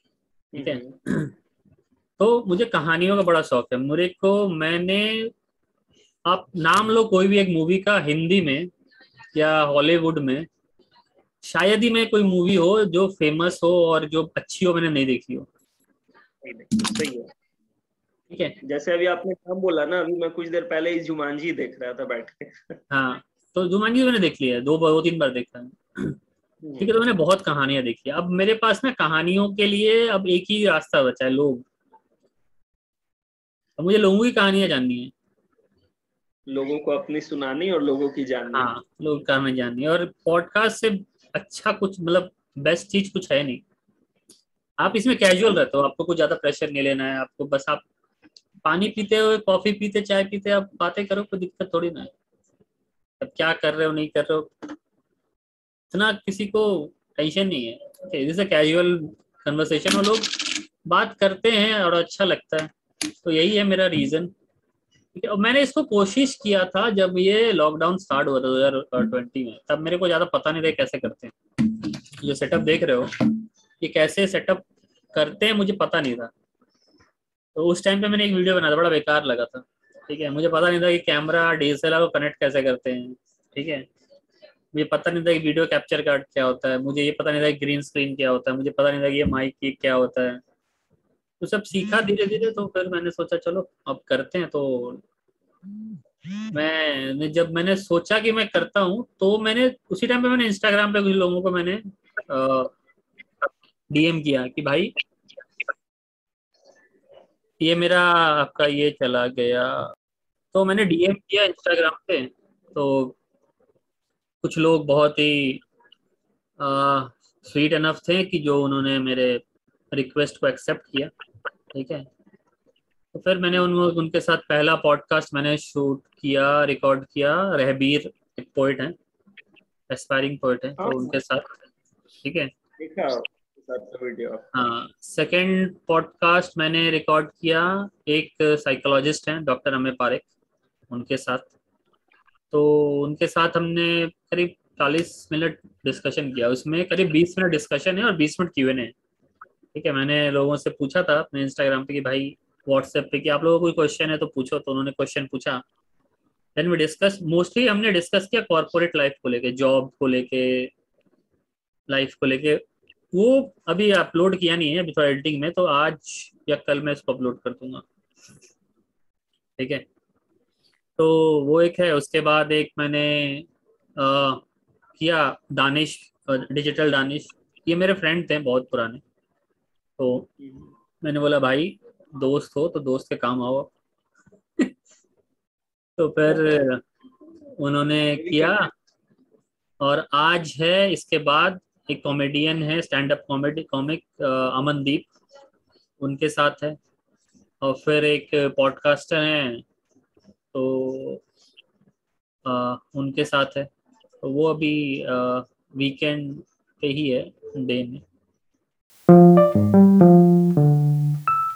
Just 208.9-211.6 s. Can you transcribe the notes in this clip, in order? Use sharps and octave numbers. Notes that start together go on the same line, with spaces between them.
F3
D5
G#2
G3
F3
D3
E6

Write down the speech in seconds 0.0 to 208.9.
ठीक है? हम्म। तो मुझे कहानियों का बड़ा शौक है। मेरे को मैंने आप नाम लो कोई भी एक मूवी का हिंदी में या हॉलीवुड में शायद ही मैं कोई मूवी हो जो फ़ेमस हो और जो अच्छी हो मैंने नहीं देखी हो। सही है। ठीक है? जैसे अभी आपने काम बोला ना अभी मैं कुछ देर पहले ही जुमानजी देख रहा था बैठ के। हाँ तो जुमानजी मैंने देख लिया दो दो तीन बार देखा है। ठीक है तो मैंने बहुत कहानियाँ देखी। अब मेरे पास ना कहानियों के लिए अब एक ही रास्ता बचा है लोग। अब मुझे लोगों की कहानियाँ जाननी है। लोगों को अपनी सुनानी और लोगों की जाननी। हाँ लोग कहानी जाननी और पॉडकास्ट से अच्छा कुछ मतलब बेस्ट चीज़ कुछ है नहीं। आप इसमें कैजुअल रहते हो आपको कुछ ज़्यादा प्रेशर नहीं लेना है आपको बस आप पानी पीते हो कॉफ़ी पीते चाय पीते आप बातें करो कोई दिक्कत थोड़ी ना है। अब क्या कर रहे हो नहीं कर रहे हो इतना किसी को टेंशन नहीं है। जैसे कैजुअल कन्वर्सेशन वो लोग बात करते हैं और अच्छा लगता है। तो यही है मेरा रीजन और मैंने इसको कोशिश किया था जब ये लॉकडाउन स्टार्ट हुआ था दो हज़ार ट्वेंटी में। तब मेरे को ज़्यादा पता नहीं था कैसे करते हैं। जो सेटअप देख रहे हो, ये कैसे सेटअप करते हैं मुझे पता नहीं था। तो उस टाइम पे मैंने एक वीडियो बनाया था, बड़ा बेकार लगा था। ठीक है, मुझे पता नहीं था कि कैमरा डीएसएलआर को कनेक्ट कैसे करते हैं। ठीक है मुझे पता नहीं था कि वीडियो कैप्चर कार्ड क्या होता है मुझे ये पता नहीं था कि ग्रीन स्क्रीन क्या होता है मुझे पता नहीं था कि ये माइक की क्या होता है। तो सब सीखा धीरे धीरे तो फिर मैंने सोचा चलो अब करते हैं। तो मैं जब मैंने सोचा कि मैं करता हूँ तो मैंने उसी टाइम पे मैंने इंस्टाग्राम पे कुछ लोगों को मैंने डीएम किया कि भाई ये मेरा आपका ये चला गया। तो मैंने डीएम किया इंस्टाग्राम पे तो कुछ लोग बहुत ही स्वीट अनफ थे कि जो उन्होंने मेरे रिक्वेस्ट को एक्सेप्ट किया ठीक है? तो फिर मैंने उन उनके साथ पहला पॉडकास्ट मैंने शूट किया रिकॉर्ड किया। रहबीर एक पोइट है एस्पायरिंग पोइट है तो हाँ। उनके साथ ठीक है? हाँ सेकेंड पॉडकास्ट मैंने रिकॉर्ड किया। एक साइकोलॉजिस्ट हैं डॉक्टर अमे पारेख उनके साथ। तो उनके साथ हमने करीब चालीस मिनट डिस्कशन किया। उसमें करीब बीस मिनट डिस्कशन है और बीस मिनट क्यू एन है। ठीक है, मैंने लोगों से पूछा था अपने इंस्टाग्राम पे कि भाई व्हाट्सएप पे कि आप लोगों को कोई क्वेश्चन है तो पूछो तो उन्होंने क्वेश्चन पूछा। देन वी डिस्कस मोस्टली हमने डिस्कस किया कॉर्पोरेट लाइफ को लेके जॉब को लेके लाइफ को लेके। वो अभी अपलोड किया नहीं है, अभी थोड़ा एडिटिंग में तो आज या कल मैं इसको अपलोड कर दूँगा। ठीक है? तो वो एक है उसके बाद एक मैंने आ, किया दानिश डिजिटल दानिश। ये मेरे फ्रेंड थे बहुत पुराने। तो मैंने बोला भाई दोस्त हो तो दोस्त के काम आओ तो फिर उन्होंने किया। और आज है इसके बाद एक कॉमेडियन है stand up comedy comic Amandeep. उनके साथ है। और फिर एक पॉडकास्टर हैं तो आ, उनके साथ है। तो वो अभी वीकेंड पे ही है डे में।